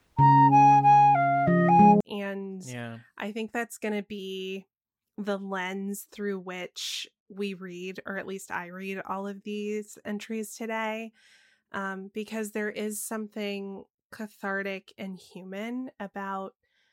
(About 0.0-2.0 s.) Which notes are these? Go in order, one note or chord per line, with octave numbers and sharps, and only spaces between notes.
C#3 A#5
G#5
G#5
F5
F3 D#5
G#5
G#3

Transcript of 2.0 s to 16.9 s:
And Yeah. I think that's going to be the lens through which we read, or at least I read all of these entries today, um, because there is something cathartic and human about